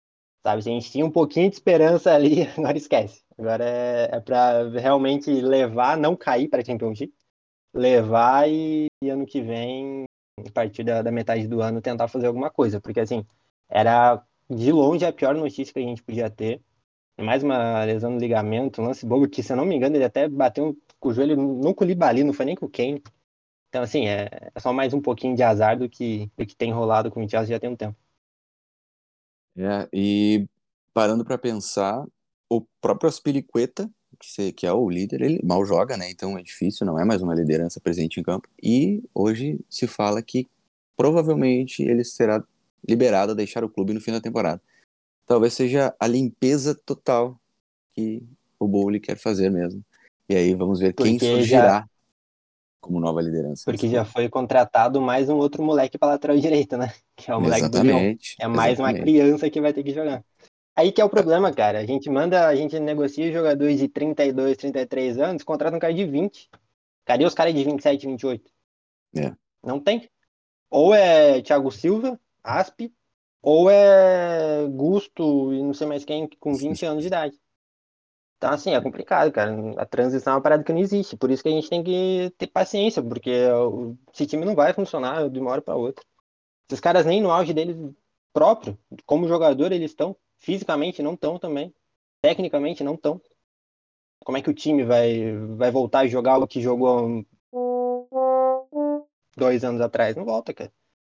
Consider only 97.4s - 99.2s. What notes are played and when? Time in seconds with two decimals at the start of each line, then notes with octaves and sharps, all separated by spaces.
97.55 B3
98.14 C4
98.74 D4